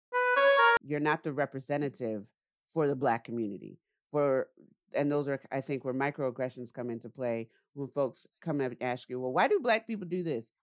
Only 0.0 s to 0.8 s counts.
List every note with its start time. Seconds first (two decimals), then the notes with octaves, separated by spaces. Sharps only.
0.14 B4
0.37 C#5
0.59 A#4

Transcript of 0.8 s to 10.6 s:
You're not the representative for the black community. For and those are i think where microaggressions come into play when folks come up and ask you well why do black people do this?